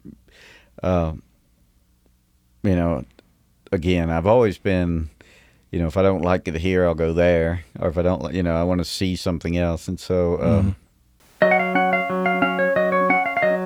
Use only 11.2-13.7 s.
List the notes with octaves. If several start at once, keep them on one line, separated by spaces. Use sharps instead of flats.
F#3 D#5
F#5
F5
C#4 F#5
F5
F#3
F5
C#4 F5
C#5
F#3 D#5
C#5
C#4 F#5
F5
F5
F#3 D#5